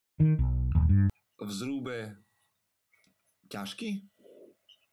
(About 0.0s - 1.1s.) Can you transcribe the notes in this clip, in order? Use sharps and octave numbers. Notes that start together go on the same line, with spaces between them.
D#3
B1
D#1
G2